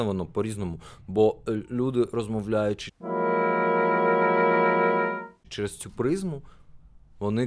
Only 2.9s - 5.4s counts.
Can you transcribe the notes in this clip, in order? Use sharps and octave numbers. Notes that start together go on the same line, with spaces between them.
F3 F#3 G#3 A#3 E4 A#4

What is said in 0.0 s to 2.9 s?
воно по-різному. Бо е, люди, розмовляючи